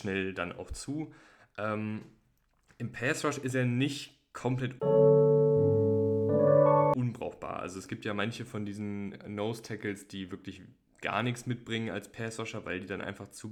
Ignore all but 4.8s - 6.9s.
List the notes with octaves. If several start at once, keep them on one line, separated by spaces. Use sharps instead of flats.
D3 F#3 B3 A4 C#5
G#2 G#3 C#4
D3 A3 D4 B4 D5
C#5
B4 D5
A5 C#6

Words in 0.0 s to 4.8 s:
schnell dann auch zu. Ähm, Im Pass Rush ist er nicht komplett